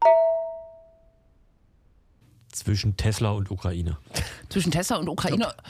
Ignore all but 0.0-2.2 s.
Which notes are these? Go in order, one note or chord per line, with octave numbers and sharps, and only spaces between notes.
E5 A#5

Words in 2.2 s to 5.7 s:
Zwischen Tesla und Ukraine. Zwischen Tesla und Ukraine.